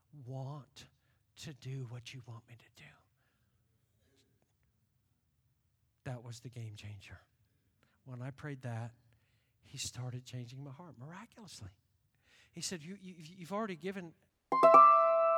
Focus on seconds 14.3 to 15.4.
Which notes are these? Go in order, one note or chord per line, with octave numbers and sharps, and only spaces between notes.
C6
E5
D6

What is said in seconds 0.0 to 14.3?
want to do what you want me to do? That was the game changer when I prayed that, he started changing my heart miraculously. He said, you, you, You've already given